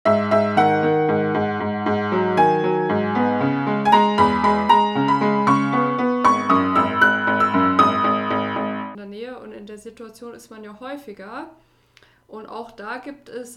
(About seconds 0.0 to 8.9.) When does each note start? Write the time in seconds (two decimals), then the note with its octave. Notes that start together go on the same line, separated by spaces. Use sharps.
0.05 G#2 E5
0.31 G#2 E5
0.57 D#3 F#5
0.83 D#3
1.09 G#2
1.34 G#2
1.60 G#2
1.86 G#2
2.12 F#3
2.37 D#3 G#5
2.63 F#3
2.89 G#2
3.15 B3
3.41 C#3
3.67 G#3
3.85 G#5
3.92 G#3 A#5
4.18 E2 B5
4.43 G#3 B5
4.69 G#3 A#5
4.95 C#3
5.08 B5
5.21 G#3
5.47 C#3 C#6
5.72 B3
5.98 B3
6.24 G#1 C#6
6.49 F#2 D#6
6.75 G#1 E6
7.01 G#1 F#6
7.27 G#1
7.40 E6
7.54 F#2
7.79 G#1 D#6
8.04 G#1
8.31 G#1
8.56 G#1